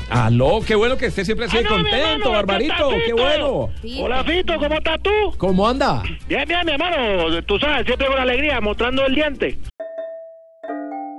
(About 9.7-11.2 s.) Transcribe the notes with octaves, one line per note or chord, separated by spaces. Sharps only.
E5
E5
E5
D4 A4 C5 F5
G5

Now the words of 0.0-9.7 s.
Aló, qué bueno que esté siempre así Ah, contento, hermano, Barbarito, ¿qué Fito? bueno. Hola, Fito, ¿cómo estás tú? ¿Cómo anda? Bien, bien, mi hermano. Tú sabes, siempre con alegría, mostrando el diente.